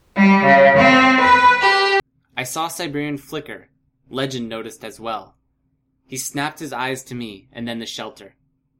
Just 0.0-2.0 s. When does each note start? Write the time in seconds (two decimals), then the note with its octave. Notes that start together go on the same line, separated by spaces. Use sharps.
0.16 G3
0.45 C#3
0.76 C4
1.22 B4
1.60 G4